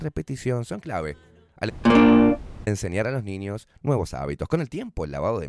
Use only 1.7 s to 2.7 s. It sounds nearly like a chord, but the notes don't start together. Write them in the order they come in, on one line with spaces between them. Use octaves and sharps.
A#2 A#3 D4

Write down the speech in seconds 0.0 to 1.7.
repetición son clave. Al